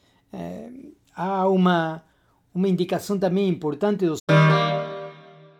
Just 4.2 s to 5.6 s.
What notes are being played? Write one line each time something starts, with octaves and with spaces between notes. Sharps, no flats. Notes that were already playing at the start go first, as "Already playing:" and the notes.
D#3 G3
G3 A#3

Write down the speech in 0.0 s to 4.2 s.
Eh, há uma, uma indicação também importante dos